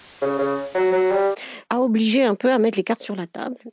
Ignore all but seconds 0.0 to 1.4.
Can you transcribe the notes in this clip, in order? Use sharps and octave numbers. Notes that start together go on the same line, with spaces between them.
C#3
C#3
F#3
F#3
G3